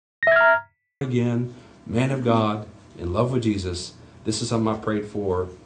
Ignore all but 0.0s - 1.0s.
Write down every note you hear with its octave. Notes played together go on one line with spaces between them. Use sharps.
E5 A#5 F6 G#6 A#6